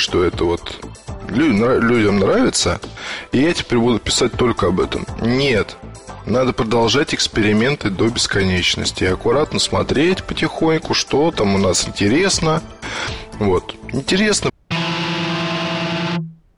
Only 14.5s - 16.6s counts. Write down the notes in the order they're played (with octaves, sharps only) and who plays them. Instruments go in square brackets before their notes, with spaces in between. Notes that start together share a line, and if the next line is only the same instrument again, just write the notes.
[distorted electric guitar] E3 F3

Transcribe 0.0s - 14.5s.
что это вот людям нравится, и я теперь буду писать только об этом. Нет. Надо продолжать эксперименты до бесконечности. И аккуратно смотреть потихоньку, что там у нас интересно. Вот. Интересно,